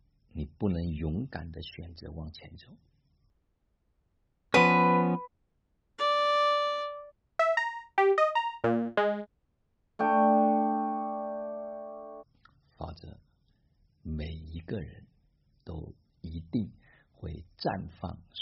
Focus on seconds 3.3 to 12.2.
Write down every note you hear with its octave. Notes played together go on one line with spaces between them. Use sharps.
F3 B3 C#4 B4
D5
E5
A#5
G4
D#5
A#5
A#2
G#3
A3 D4 G5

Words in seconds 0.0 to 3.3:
你不能勇敢的选择往前走，